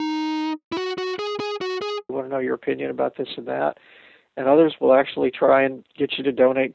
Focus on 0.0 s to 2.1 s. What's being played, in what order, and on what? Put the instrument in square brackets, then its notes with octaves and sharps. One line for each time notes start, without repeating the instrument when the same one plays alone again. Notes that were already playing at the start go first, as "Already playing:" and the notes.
Already playing: [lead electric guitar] D#4
E4
F#4
F#4
G#4
G#4
F#4
G#4